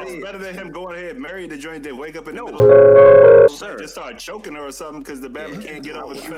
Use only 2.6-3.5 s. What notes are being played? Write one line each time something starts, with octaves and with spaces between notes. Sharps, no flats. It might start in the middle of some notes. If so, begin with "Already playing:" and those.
Already playing: A#2 G#4 C5
C#5
C#5
C5
A#4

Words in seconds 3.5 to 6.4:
sir. night, just start choking her or something because the Bama can't get over the You're